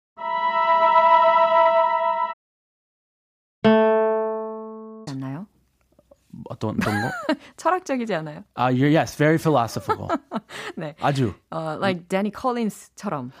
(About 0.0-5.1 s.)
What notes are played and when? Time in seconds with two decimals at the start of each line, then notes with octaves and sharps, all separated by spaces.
0.20 E5 A#5 B5
3.64 A3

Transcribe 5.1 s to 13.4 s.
않나요? 어떤 어떤 거? 철학적이지 않아요? 아, you're yes, very philosophical. 네. 아주. 어, like Danny Collins처럼.